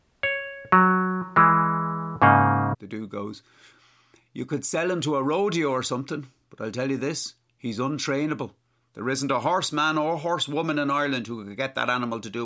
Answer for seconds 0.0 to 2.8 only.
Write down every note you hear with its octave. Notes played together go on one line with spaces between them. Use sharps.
C#5
F#3
E3 G#3
G#2 C#3 A#3 D#4